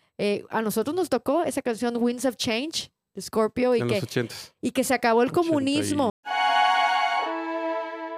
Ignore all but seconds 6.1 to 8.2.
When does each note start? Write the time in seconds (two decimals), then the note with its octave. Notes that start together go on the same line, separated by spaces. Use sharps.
6.30 F5 F#5 G#5 A#5 C#6 F#6
7.24 E4 A4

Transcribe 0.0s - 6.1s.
eh, a nosotros nos tocó esa canción Winds of Change Scorpio y en que, los y que se acabó el comunismo.